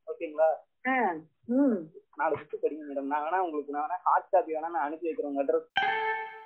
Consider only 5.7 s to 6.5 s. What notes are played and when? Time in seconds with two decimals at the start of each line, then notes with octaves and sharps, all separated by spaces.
5.77 G5
5.83 G#4
5.88 A4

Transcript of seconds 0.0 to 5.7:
ஓகேங்களா? நாலு புக்கு படிங்க மேடம் நான் வேணா உங்களுக்கு நான் வேணா ஹார்ட் காப்பி வேணா நான் அனுப்பி வைக்கிறேன். உங்க அட்ரஸ்